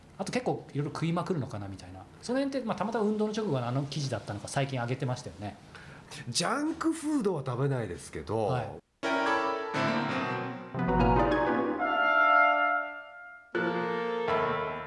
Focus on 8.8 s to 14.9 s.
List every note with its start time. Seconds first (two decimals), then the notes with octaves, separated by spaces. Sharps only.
9.03 C#4 E4 A#4 D5 G5
9.26 A4 B5 D6 G#6
9.74 A2 D3 A3 C4 E4
9.88 A#3
10.09 B2 F#3 C4
10.74 C3 F3 B3
10.87 G#1 F#3 F#4 B4 A#5
10.99 A#2 A#3 E4 G#5 A#5 F6
11.16 D#4 F4 G4 G#4 D5
11.31 D#4 G#5 C#6 G#6
11.46 A#3 C#4 F4 G4 B4
11.79 D4 E5 F5
13.55 F3 A#3 A4 F#6
14.28 D#2 E5 B5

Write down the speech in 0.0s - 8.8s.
あと結構いろいろ食いまくるのかなみたいな。その辺ってまあたまたま運動の直後のあの記事だったのか最近上げてましたよね。ジャンクフードは食べないですけど、はい。